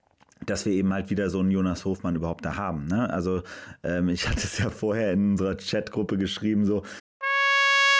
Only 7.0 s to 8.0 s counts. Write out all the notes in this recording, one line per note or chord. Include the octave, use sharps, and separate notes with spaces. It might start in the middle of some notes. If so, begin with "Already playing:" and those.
C#5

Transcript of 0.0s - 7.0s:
dass wir eben halt wieder so einen Jonas Hofmann überhaupt da haben. Ne? Also ähm, ich hatte es ja vorher in unserer Chatgruppe geschrieben, so